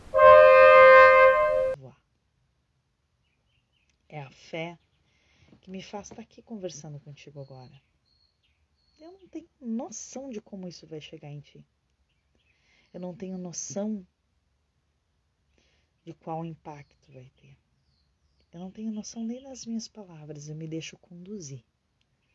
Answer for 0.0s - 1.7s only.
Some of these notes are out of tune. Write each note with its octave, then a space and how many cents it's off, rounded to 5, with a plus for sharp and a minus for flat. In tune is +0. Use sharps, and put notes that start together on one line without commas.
C5 +0 D#5 -35